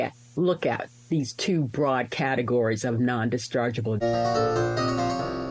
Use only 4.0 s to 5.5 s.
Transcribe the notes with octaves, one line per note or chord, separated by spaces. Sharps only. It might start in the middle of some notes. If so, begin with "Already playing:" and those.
Already playing: A#2 A#4
F3
F#4
A#1 A4
A#1 C5
C3 D#5
C#5
F3 C5
C#5
C2